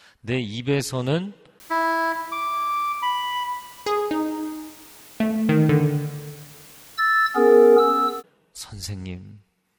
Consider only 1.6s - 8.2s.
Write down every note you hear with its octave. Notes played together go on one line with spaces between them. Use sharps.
E4
D6
B5
G#4
D#4
A3
D#3
D3
E6 A6
B3 C#4 G#4 A#4
E6